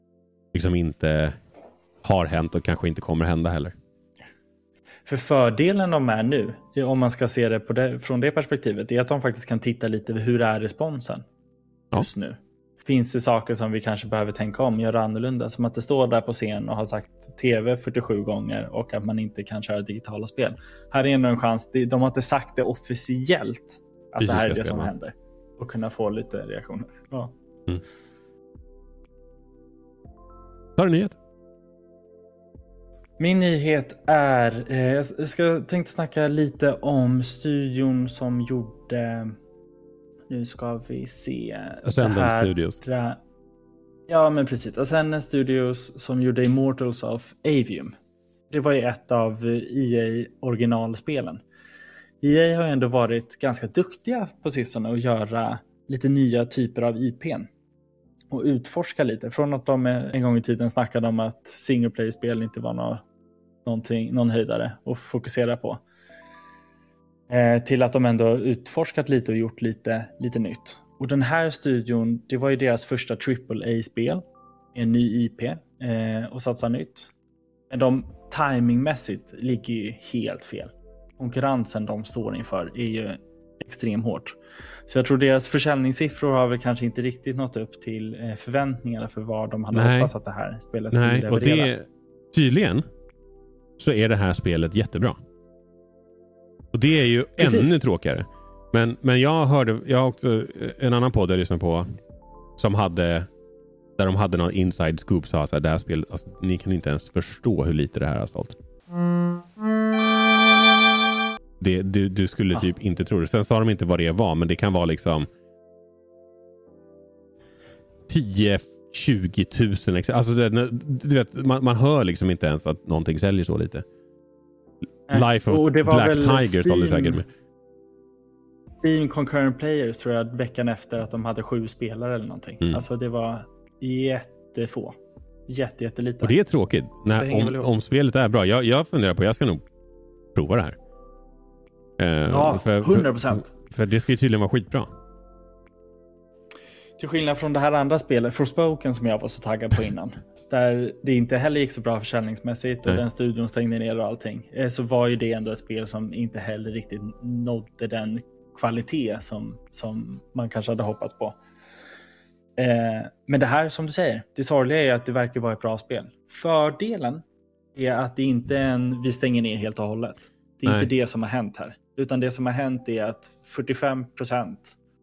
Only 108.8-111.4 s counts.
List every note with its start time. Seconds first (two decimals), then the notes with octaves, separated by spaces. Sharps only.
108.90 F3
109.59 A3
109.97 G5 D6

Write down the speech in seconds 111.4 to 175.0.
Det, du, du skulle Ah. typ inte tro det. Sen sa de inte vad det var, men det kan vara liksom 10 20 000. ex- Alltså, du vet, man, man hör liksom inte ens att någonting säljer så lite. Nej, Life of Black Tiger sålde säkert Steam Concurrent Players tror jag veckan efter att de hade sju spelare eller någonting. Mm. Alltså det var jättefå. jätte, jättelite. Och det är tråkigt. När, om, om spelet är bra. Jag, jag funderar på, jag ska nog prova det här. Uh, ja, för, 100 procent. För, för, det ska ju tydligen vara skitbra. Till skillnad från det här andra spelet, Forspoken, som jag var så taggad på innan. där det inte heller gick så bra försäljningsmässigt och Nej. den studion stängde ner och allting. Eh, så var ju det ändå ett spel som inte heller riktigt nådde den kvalitet som, som man kanske hade hoppats på. Eh, men det här som du säger, det sorgliga är att det verkar vara ett bra spel. Fördelen är att det inte är en vi stänger ner helt och hållet. Det är Nej. inte det som har hänt här. Utan det som har hänt är att 45 procent